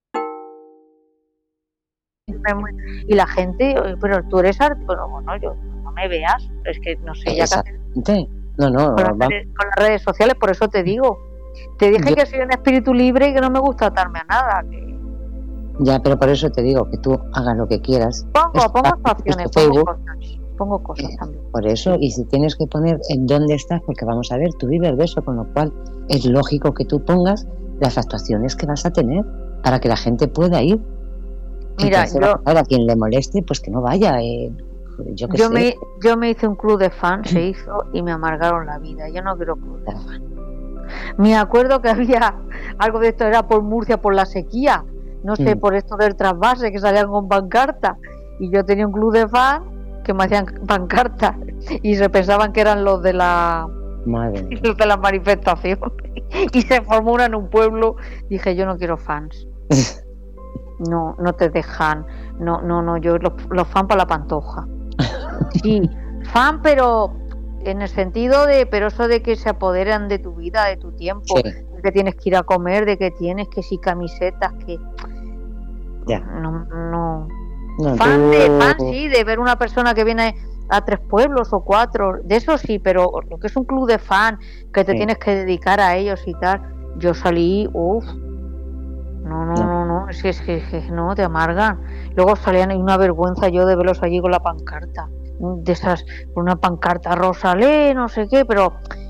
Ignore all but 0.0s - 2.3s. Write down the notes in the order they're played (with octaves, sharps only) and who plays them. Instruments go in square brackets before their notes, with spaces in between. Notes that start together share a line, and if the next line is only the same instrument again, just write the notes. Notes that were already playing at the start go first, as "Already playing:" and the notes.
[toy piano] D#4 F#4 A#4 G5